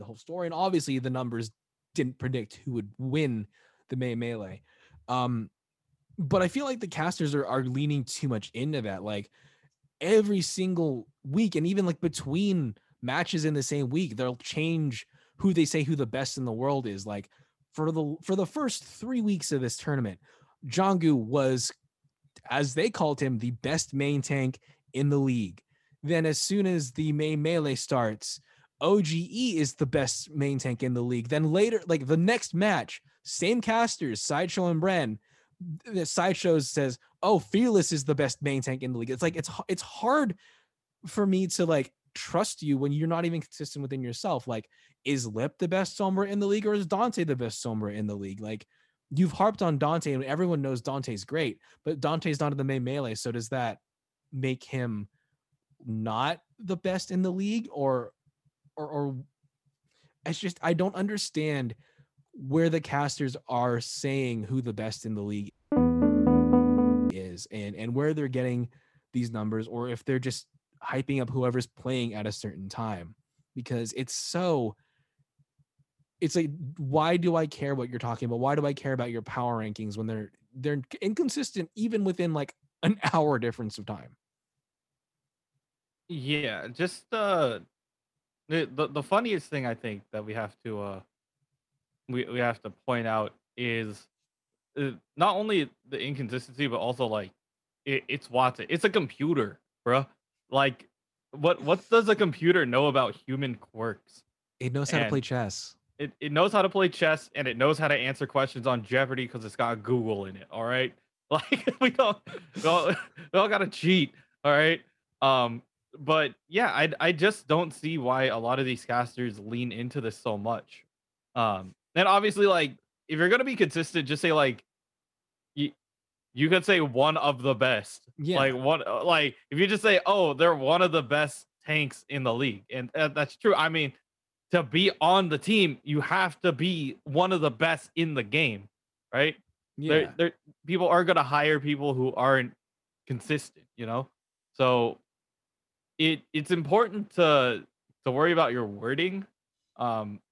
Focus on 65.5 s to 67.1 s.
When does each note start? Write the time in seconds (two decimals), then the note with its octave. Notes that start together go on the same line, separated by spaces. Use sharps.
65.72 D4
65.76 E2 B3
66.02 A3 D4
66.27 E2 B3
66.52 E2 B3
66.77 A3 B3